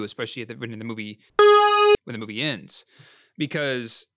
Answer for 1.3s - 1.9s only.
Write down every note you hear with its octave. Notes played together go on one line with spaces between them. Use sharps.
G#4